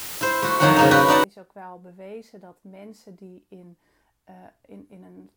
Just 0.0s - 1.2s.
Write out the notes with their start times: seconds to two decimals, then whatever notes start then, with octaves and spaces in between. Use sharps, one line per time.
0.21 E4 C5
0.42 A3 F#4
0.60 F2 D#3 F3 F#3 C4 F#5
0.76 C#3 A#3 D#4
0.91 F#4 B4 D5 E5 G5
1.08 D#4 D5 F#5 A5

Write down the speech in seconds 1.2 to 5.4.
is ook wel bewezen dat mensen die in uh, in, in een